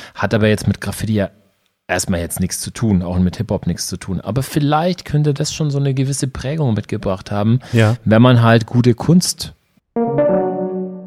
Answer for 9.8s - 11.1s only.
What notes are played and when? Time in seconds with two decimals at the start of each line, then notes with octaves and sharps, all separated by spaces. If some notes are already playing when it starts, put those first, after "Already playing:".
9.96 A#3
10.07 C#3
10.18 D4
10.29 F#3